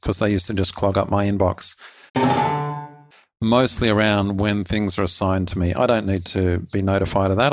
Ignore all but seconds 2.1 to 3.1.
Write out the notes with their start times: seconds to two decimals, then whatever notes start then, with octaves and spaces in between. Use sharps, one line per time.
2.16 C3
2.23 E2
2.30 F#2
2.37 D3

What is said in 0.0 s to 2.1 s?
because they used to just clog up my inbox,